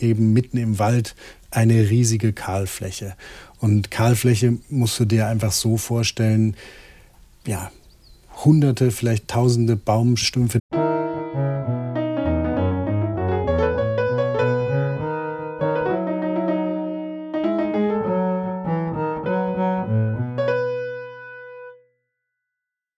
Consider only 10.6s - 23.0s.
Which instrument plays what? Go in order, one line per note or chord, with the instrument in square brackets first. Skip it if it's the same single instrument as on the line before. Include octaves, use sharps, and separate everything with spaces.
[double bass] D#3 [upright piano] E4
[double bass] C#3
B2
[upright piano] D#4
C#4
[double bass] E2 [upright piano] D#4
[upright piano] B3
[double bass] F#2 [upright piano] C#4
[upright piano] C#4
[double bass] G#2 [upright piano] D#4
[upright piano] E4
[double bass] F#2 [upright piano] F#4
[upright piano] F#4
G#4
[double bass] E2 [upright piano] C#5
[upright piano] A4
B4
[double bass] A2 [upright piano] C#5
[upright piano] B4
[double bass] B2
[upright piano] C#5
A4
[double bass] B2 [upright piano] B4
[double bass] C#3
D#3
[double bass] D#3 [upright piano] C#5
[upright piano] B4
F#4
[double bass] F#3 [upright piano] E4
[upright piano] D#4
D#4
E4
D#4
D#4
[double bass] G#3 [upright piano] E4
[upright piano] D#4
[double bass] G#3 [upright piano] G#4
[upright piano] A4
[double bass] F#3
E3
D#3
[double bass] F#3 [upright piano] B4
[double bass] F#3
A2
B2
[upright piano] C#5
B4